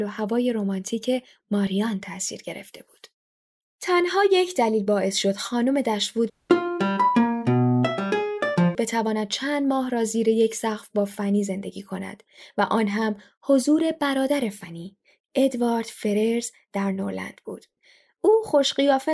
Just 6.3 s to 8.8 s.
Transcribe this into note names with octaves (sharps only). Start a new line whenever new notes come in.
F4
G3
B5
A#3
B2
E5
G3
G#4
D5
F3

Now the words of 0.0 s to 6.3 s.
و هوای رمانتیک ماریان تأثیر گرفته بود. تنها یک دلیل باعث شد خانم دشوود